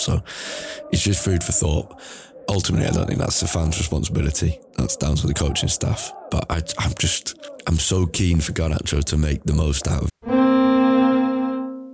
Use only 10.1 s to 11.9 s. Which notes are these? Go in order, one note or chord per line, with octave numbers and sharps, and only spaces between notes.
A#3 C4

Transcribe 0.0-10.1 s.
So it's just food for thought. Ultimately, I don't think that's the fans' responsibility. That's down to the coaching staff. But I, I'm just, I'm so keen for Garnacho to make the most out of